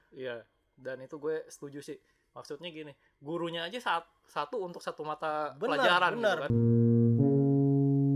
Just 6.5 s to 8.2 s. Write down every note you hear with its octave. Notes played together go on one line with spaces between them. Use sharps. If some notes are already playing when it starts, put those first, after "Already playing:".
Already playing: A#2
C#3